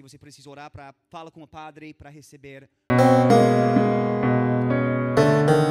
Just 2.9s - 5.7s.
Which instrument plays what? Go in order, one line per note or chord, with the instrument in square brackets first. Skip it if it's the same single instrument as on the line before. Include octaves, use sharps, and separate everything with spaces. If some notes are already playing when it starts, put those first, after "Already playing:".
Already playing: [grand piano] B2 C#4
[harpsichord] C4
[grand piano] G#3 [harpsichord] A#3
[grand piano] G#3
B2
C#4
[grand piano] D3 [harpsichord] A3
[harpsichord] D#3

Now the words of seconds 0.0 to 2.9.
você precisa orar para fala com o padre para receber